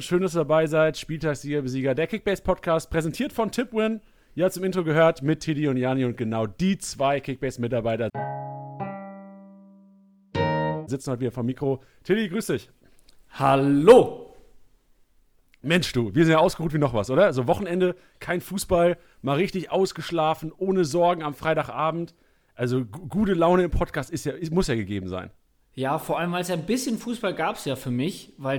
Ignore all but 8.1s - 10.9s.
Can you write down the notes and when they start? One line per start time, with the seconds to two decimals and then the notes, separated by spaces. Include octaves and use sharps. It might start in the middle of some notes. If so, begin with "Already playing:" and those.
8.15 C#3 D#4
8.80 G3
10.35 D#2 D#3 A#4